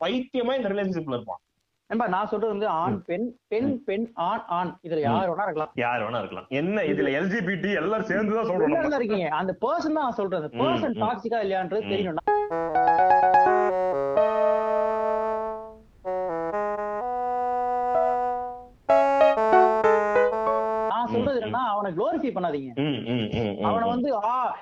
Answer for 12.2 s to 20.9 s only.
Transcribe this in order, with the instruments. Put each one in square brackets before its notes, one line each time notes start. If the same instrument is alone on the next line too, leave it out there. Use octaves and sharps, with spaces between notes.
[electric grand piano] G#4 G#5
[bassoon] E3
D#3
[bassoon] E3 [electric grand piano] F#5
[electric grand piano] G#5
[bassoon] F#3 [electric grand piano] F#5
[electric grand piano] G#5
[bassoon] F#3 [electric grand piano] F#5
[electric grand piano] G#5
[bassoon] G#3 [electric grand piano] F#4 F#5
[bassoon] F#3
C#3
[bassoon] A3 [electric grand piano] D#5
[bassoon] F#3
E3
G#3
G#3
B3
[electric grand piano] E5
[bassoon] C#4 [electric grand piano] E5
[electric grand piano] D#5
[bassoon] A3
[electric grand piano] F#4 F#5
[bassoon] G#3 [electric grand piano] A4 A5
[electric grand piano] B4 B5
[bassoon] A3
[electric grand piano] C#5 C#6